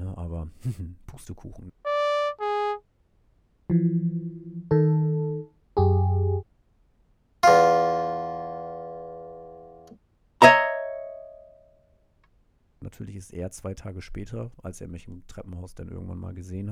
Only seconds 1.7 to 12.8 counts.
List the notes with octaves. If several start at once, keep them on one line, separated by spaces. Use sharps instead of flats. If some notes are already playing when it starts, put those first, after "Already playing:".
D5
G#4
E3 F3
D#3 A4
F#2 G4 G#4
E2 F4
C#5 D#5 E5 A#5